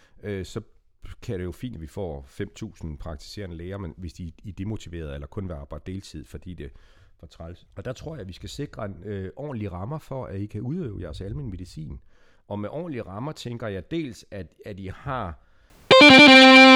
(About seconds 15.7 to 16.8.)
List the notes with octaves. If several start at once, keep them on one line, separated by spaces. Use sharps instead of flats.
C5
D4
C4
D4
C4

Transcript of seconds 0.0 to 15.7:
øh, så kan det jo fint, at vi får 5.000 praktiserende læger, men hvis de er demotiverede eller kun vil arbejde deltid, fordi det for træls. Og der tror jeg, at vi skal sikre en øh, ordentlig rammer for, at I kan udøve jeres almen medicin. Og med ordentlige rammer tænker jeg dels, at, at I har